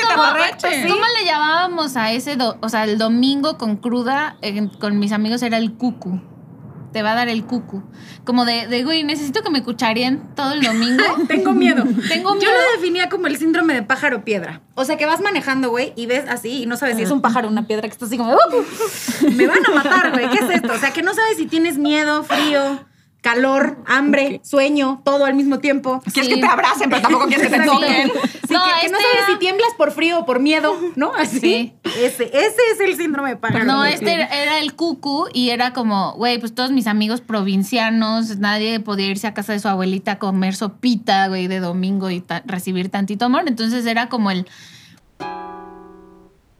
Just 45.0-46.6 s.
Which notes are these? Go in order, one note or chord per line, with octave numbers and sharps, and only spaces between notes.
F#3 E4 G4 G#5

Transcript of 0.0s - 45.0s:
cómo, cómo le llamábamos a ese, do- o sea, el domingo con cruda, eh, con mis amigos era el cucu. Te va a dar el cucu. Como de, de güey, necesito que me cucharien todo el domingo. Tengo miedo. Tengo Yo miedo. lo definía como el síndrome de pájaro piedra. O sea, que vas manejando, güey, y ves así y no sabes si es un pájaro o una piedra que está así como, "Uh, me van a matar, güey. ¿Qué es esto? O sea, que no sabes si tienes miedo, frío, calor, hambre, sueño, todo al mismo tiempo. Quieres Sí. que te abracen, pero tampoco quieres que te toquen. Sí, No, que, que no este sabes era- si tiemblas por frío o por miedo, ¿no? Así. Sí. Ese, ese es el síndrome de pájaro. No, este era, era el cucu y era como, güey, pues todos mis amigos provincianos, nadie podía irse a casa de su abuelita a comer sopita, güey, de domingo y ta- recibir tantito amor. Entonces era como el,